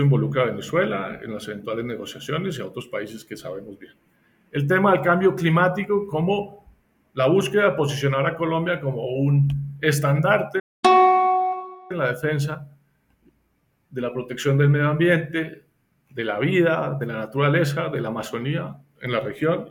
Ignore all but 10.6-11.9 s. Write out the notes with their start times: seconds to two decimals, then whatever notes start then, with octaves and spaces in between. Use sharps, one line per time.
10.84 F#4